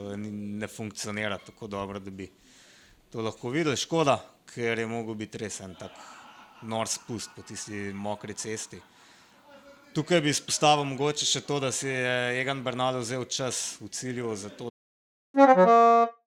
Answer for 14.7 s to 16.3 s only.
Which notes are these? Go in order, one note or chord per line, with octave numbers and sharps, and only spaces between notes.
C#4
C4
F#3
A#3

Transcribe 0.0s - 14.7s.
ne funkcionira tako dobro, da bi to lahko videli. Škoda, ker je mogel biti res en tak nor spust po tisti mokri cesti. Tukaj bi izpostavil mogoče še to, da si je Egan Bernal vzel čas v cilju za to,